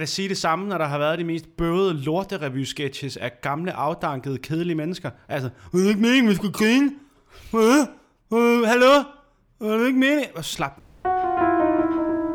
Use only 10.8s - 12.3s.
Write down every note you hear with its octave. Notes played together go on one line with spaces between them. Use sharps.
F#4
F4
F4
E4
D#4
E4
D#4
E4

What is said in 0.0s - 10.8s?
da sige det samme, når der har været de mest bøvede lorterevy-sketches af gamle, afdankede, kedelige mennesker. Altså, det ikke meningen, vi skulle grine? Øh, øh, hallo? Er det ikke meningen? Slap